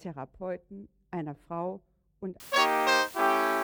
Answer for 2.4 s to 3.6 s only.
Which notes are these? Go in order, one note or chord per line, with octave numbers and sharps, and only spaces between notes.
A#3 D#4 G4 C#5
C5
A3 C#4 E4 G4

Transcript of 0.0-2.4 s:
Therapeuten, einer Frau und